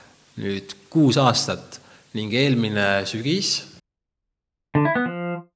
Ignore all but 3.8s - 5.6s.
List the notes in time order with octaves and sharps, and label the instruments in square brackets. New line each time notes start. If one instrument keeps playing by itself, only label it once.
[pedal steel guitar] D3
E4
B3
F3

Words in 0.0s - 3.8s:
nüüd kuus aastat ning eelmine sügis,